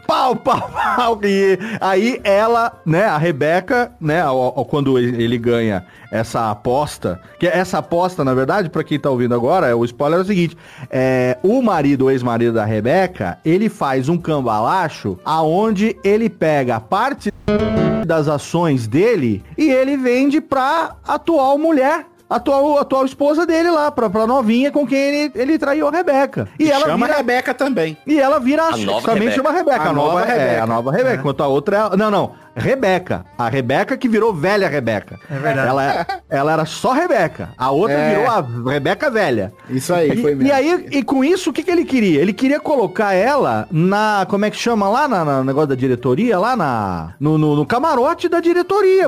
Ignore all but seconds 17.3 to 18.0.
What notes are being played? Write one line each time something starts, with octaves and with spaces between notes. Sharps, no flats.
G#3
G#2 A3
D#3 F#3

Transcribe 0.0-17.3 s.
Pau, pau, pau. E aí ela, né, a Rebeca, né, quando ele ganha essa aposta, que essa aposta, na verdade, pra quem tá ouvindo agora, é o spoiler é o seguinte, é, o marido, o ex-marido da Rebeca, ele faz um cambalacho aonde ele pega parte